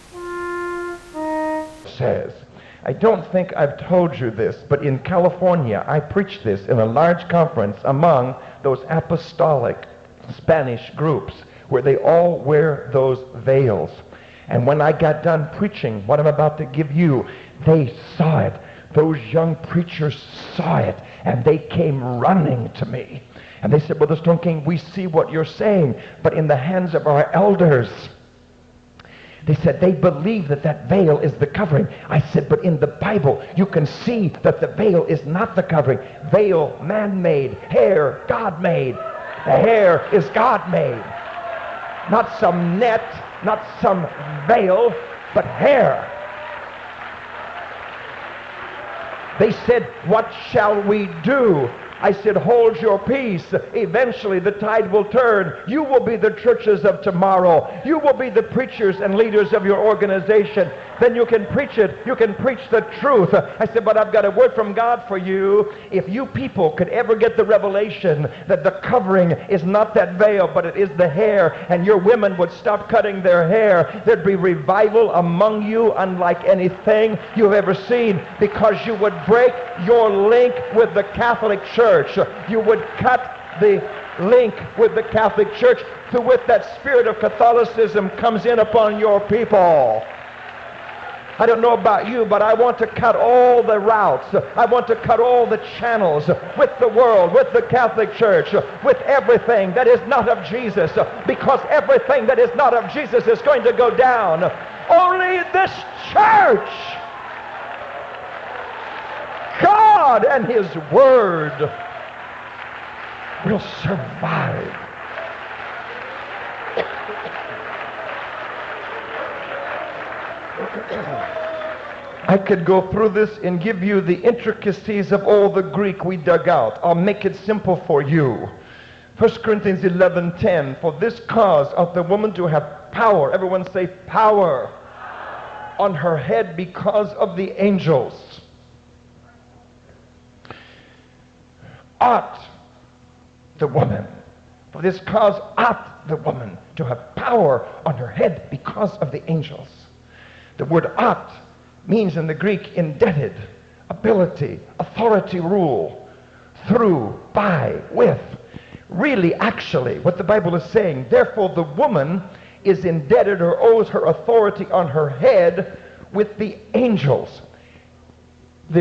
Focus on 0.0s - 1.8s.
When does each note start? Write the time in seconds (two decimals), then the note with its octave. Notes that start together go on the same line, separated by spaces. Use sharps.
0.15 F4
1.15 D#4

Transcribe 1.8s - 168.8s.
says. I don't think I've told you this, but in California, I preached this in a large conference among those apostolic Spanish groups where they all wear those veils. And when I got done preaching what I'm about to give you, they saw it. Those young preachers saw it, and they came running to me. And they said, Brother Stoneking, we see what you're saying, but in the hands of our elders, they said they believe that that veil is the covering. I said, but in the Bible, you can see that the veil is not the covering. Veil, man-made. Hair, God-made. The hair is God-made. Not some net, not some veil, but hair. They said, what shall we do? I said, hold your peace. Eventually the tide will turn. You will be the churches of tomorrow. You will be the preachers and leaders of your organization. Then you can preach it. You can preach the truth. I said, but I've got a word from God for you. If you people could ever get the revelation that the covering is not that veil, but it is the hair, and your women would stop cutting their hair, there'd be revival among you unlike anything you've ever seen because you would break your link with the Catholic Church church. You would cut the link with the Catholic Church to with that spirit of Catholicism comes in upon your people. I don't know about you, but I want to cut all the routes. I want to cut all the channels with the world, with the Catholic Church, with everything that is not of Jesus, because everything that is not of Jesus is going to go down. Only this church God and his word will survive. I could go through this and give you the intricacies of all the Greek we dug out. I'll make it simple for you. 1 Corinthians 11:10 For this cause ought the woman to have power. Everyone say power on her head because of the angels. Ought the woman, for this cause ought the woman to have power on her head because of the angels. The word ought means in the Greek indebted, ability, authority, rule, through, by, with. Really, actually, what the Bible is saying, therefore the woman is indebted or owes her authority on her head with the angels. The